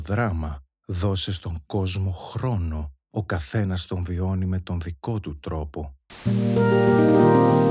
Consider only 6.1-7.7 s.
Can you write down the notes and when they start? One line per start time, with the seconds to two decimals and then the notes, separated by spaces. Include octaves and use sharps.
6.26 A#2 G3 A#3
6.56 A#2 G3 A#3 A#4
6.72 G4
6.87 A#2 G3 A#3 G4
6.99 D#4
7.09 D#4
7.15 G4
7.19 D#3 A#3 F4
7.35 C4
7.51 D#3 A#3